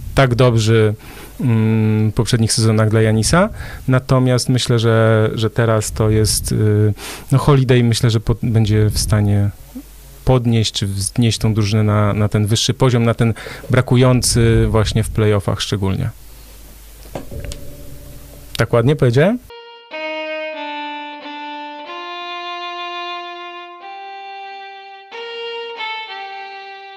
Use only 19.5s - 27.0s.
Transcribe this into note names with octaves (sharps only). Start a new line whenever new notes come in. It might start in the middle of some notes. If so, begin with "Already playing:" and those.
Already playing: A#4
D#4
D4
D4
F4
G4
A#4
A4
G4